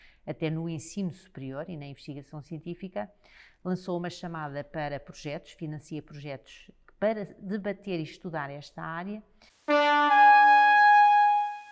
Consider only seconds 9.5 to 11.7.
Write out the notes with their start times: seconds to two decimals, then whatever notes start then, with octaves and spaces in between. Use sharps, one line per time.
9.69 D4
10.10 G#5